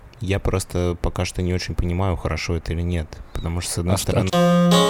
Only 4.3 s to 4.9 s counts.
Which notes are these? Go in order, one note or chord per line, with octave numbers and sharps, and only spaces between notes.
F3
G#3 C#4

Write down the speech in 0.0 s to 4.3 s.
Я просто пока что не очень понимаю, хорошо это или нет. Потому что, с одной А, что- а стороны...